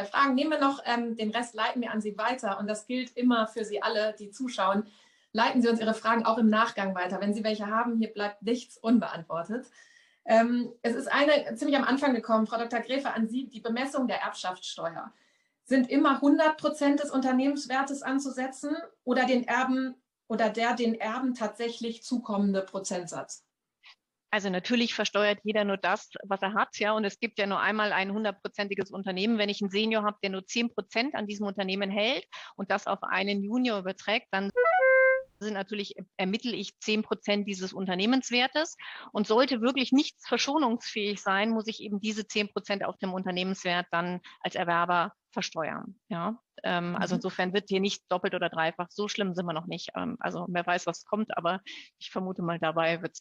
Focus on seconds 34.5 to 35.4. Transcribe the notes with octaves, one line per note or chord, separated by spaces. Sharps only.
B4
E5
F#5
C5